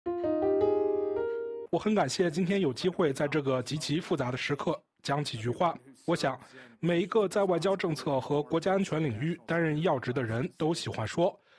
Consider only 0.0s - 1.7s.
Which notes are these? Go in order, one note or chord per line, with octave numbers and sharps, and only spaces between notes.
F4
D#4
G4
G#4
A#4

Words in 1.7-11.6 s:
我很感谢今天有机会在这个极其复杂的时刻讲几句话。我想，每一个在外交政策和国家安全领域担任要职的人都喜欢说。”